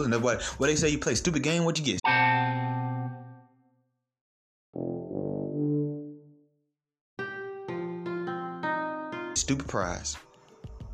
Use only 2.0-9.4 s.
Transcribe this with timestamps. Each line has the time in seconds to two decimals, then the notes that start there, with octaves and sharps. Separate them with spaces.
2.04 B2 C4 G4 F#5 A5
4.74 F1
5.10 G1
5.53 D3
7.19 G4
7.68 F3
8.06 F4
8.27 C4
8.63 D#4
9.12 F4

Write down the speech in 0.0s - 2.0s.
And what what they say you play stupid game, what you get?